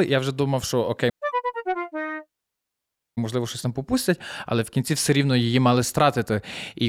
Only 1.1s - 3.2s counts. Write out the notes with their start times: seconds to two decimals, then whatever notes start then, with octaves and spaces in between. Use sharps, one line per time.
1.22 D5 D6
1.33 B4 B5
1.43 B4 B5
1.54 A#4 A#5
1.65 F#4 F#5
1.76 F4 F5
1.93 D#4 D#5